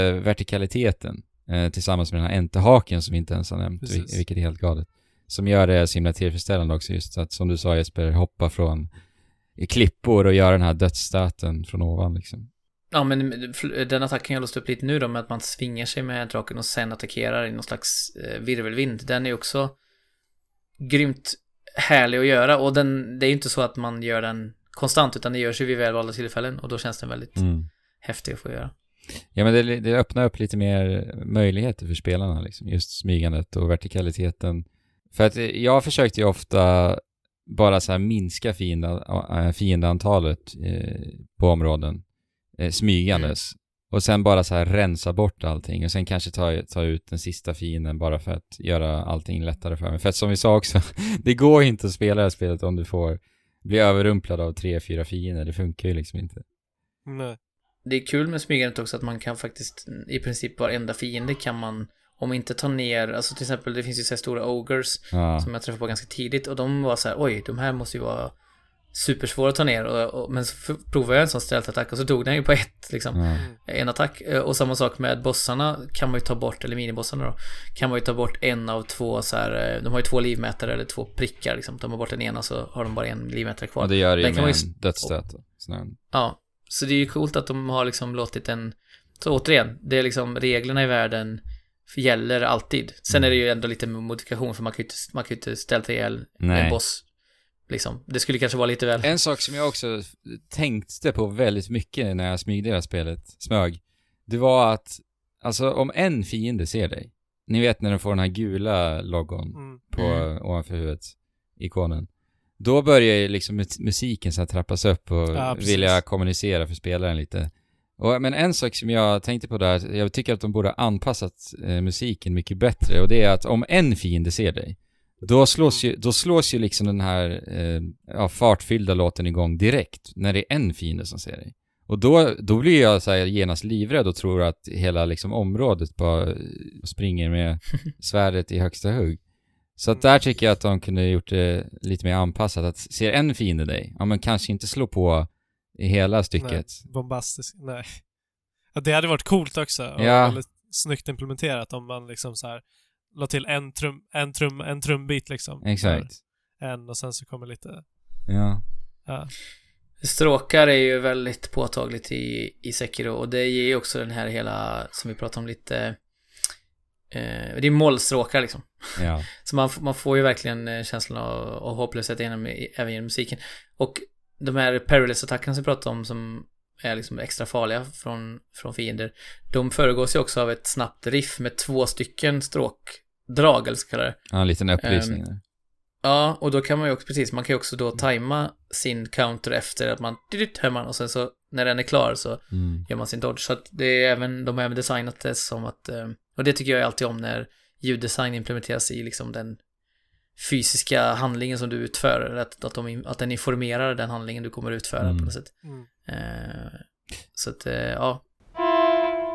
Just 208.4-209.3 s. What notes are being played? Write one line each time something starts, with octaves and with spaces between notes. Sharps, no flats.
E4 F4